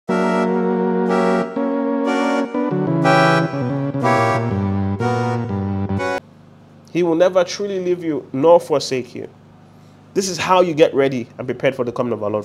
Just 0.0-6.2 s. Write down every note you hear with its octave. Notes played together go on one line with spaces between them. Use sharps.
F#3 A#3 D4 A#4 E5
C#4 G4 A#4 E5
A#3 C#4
D4 F#4 A#4 D5
B3 D4
D3 F#3
C#3 E3
C#4 G4 B4 E5 G5
C#3
B2
C#3
C#3
B2 A#3 E4 G4 C#5
A#2
A#2
G2
A#2 B3 F#4 A#4
G2
G2
C#4 F#4 B4 F#5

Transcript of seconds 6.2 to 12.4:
He will never truly leave you nor forsake you. This is how you get ready and prepared for the coming of our Lord.